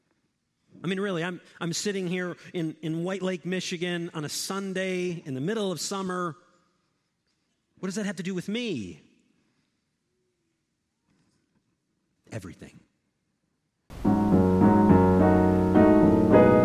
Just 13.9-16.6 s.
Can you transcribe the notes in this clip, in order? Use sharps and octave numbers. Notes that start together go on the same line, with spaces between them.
G#2 F#3 C#4 F#4
F#2
G#2 F#3 C#4 F#4
F#2
A3 D#4 F#4
G#2 A3 D#4 F#4
F#2 A2
B2 G#3 D#4 G#4 B4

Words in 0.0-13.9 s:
I mean, really, I'm, I'm sitting here in, in White Lake, Michigan on a Sunday in the middle of summer. What does that have to do with me? Everything.